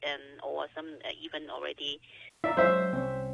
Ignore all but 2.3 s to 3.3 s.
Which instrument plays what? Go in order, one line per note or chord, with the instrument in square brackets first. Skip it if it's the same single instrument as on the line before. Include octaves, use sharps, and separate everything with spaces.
[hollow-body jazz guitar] E4 D5 A#5 [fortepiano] E5
[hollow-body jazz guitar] F#3 G#3 C#4 [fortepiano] C5 E5
[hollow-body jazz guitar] C2 C4 C#4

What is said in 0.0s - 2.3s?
and or some uh, even already